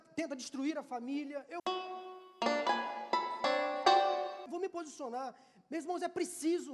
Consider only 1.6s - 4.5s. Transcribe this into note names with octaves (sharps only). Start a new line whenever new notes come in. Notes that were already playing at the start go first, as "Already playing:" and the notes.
F#4
A#3 D4
B4 G#5
A4 B5
C4 D4 C#5
F#4 C5 D5 F#5 G5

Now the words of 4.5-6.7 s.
vou me posicionar. Meus irmãos, é preciso